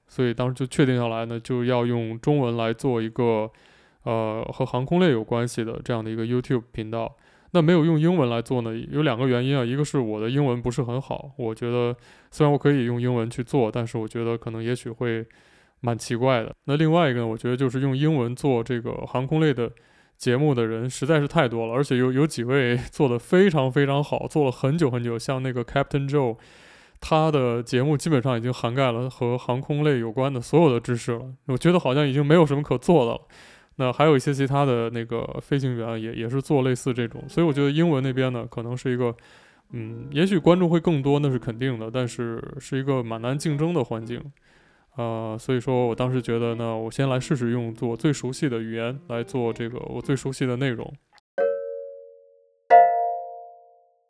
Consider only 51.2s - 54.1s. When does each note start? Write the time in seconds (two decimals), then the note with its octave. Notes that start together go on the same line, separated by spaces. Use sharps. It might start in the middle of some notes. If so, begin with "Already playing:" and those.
51.38 A#4 C#5
52.70 A#4 C5 D#5 F5 A#5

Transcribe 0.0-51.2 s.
所以当时就确定下来呢，就要用中文来做一个 呃和航空类有关系的这样的一个 YouTube 频道。那没有用英文来做呢，有两个原因啊，一个是我的英文不是很好，我觉得虽然我可以用英文去做，但是我觉得可能也许会蛮奇怪的。那另外一个呢，我觉得就是用英文做这个航空类的 节目的人实在是太多了，而且有有几位做得非常非常好，做了很久很久，像那个 Captain Joe，他的节目基本上已经涵盖了和航空类有关的所有的知识了，我觉得好像已经没有什么可做的了。那还有一些其他的那个飞行员也也是做类似这种，所以我觉得英文那边呢，可能是一个，嗯，也许观众会更多，那是肯定的，但是是一个蛮难竞争的环境，呃，所以说我当时觉得呢，我先来试试用做最熟悉的语言来做这个我最熟悉的内容。